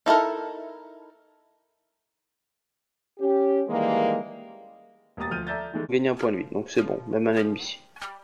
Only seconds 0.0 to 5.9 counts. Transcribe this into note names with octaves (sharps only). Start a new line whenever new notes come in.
D#4 E4 A4 A#4
C#4 G4
D#3 E3 G3 G#3 A#3
E1 A#3 G4 A#5 D#6 A6
D2 F3 F6 G6 D#7
A4 D5 E5 A#5 G6 A6
D#3 E3 G#3 A3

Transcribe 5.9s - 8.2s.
gagnez un point de vide. Donc c'est bon, même un ennemi.